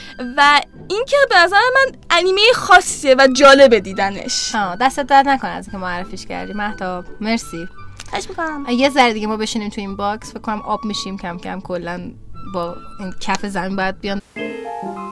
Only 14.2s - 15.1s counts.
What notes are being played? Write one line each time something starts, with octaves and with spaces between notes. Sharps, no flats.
A3 D4 G#4 A#4 C5 C7 E7 G7
C4 A4
F5 G#5 A5
G3 F4
C6 D#6 E6